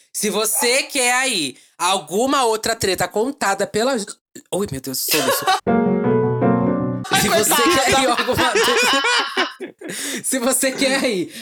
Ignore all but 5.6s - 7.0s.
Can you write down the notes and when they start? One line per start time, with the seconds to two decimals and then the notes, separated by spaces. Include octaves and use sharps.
5.66 F#3 G#3 A#3
5.86 F#3
6.04 B2 A3 B3
6.23 B2
6.41 F#3 A#3 C4
6.60 F#3
6.66 C4 D4
6.79 B2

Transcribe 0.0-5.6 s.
Se você quer aí alguma outra treta contada pela. Oi, meu Deus, soluço.